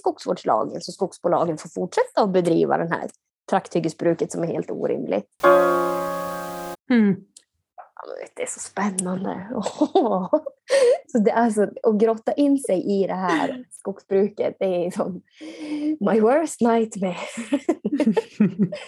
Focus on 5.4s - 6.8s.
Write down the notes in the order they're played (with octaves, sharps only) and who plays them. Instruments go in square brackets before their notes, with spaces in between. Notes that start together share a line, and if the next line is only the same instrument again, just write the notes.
[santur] F3 C#4 C5 D#5